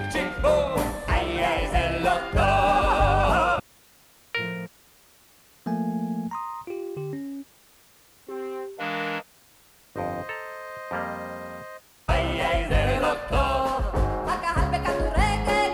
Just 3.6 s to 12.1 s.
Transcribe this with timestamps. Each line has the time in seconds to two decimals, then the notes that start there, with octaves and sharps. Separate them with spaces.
4.35 A2 F3 A3 A#4
5.66 F3 A3 A#3 G#5
6.31 A#5 C6 D#6
6.67 F4 G4
6.97 D3 G4
7.13 C#4
8.29 C4 G4
8.79 E3 G#3 D4 A#4 F5 D#6
9.96 G1 F2 C5 D#5
10.29 A4 A#5
10.91 F2 G3 A#3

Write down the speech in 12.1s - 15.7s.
איי איי זה לא טוב, הקהל בכדורגל